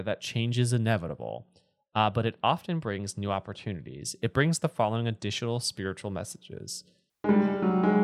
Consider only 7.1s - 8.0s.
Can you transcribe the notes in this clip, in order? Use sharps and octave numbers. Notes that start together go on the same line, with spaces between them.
G#3
G3
F#3
G#3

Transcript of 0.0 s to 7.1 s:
that change is inevitable, uh, but it often brings new opportunities. It brings the following additional spiritual messages